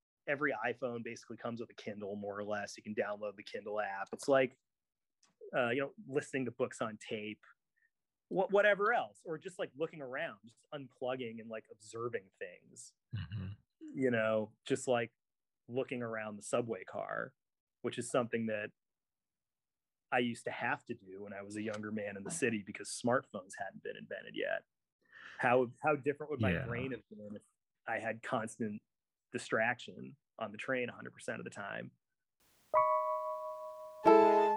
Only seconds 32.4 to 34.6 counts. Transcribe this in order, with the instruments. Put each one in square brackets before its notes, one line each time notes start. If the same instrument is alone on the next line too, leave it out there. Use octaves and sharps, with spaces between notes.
[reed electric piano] D#5 B5 C#6
[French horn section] G#3 G#4 [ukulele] E4 A4 [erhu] A5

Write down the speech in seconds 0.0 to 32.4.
every iPhone basically comes with a Kindle more or less. You can download the Kindle app. It's like, uh, you know, listening to books on tape whatever else or just like looking around just unplugging and like observing things mm-hmm. you know just like looking around the subway car which is something that i used to have to do when i was a younger man in the city because smartphones hadn't been invented yet how how different would my yeah. brain have been if i had constant distraction on the train 100% of the time